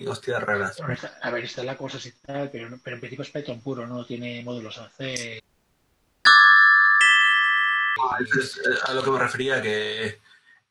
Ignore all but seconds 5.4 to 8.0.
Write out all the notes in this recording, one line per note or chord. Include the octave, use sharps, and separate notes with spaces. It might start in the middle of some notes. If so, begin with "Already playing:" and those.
D6 E6 F#6 G#6 A6
B6 E7 G7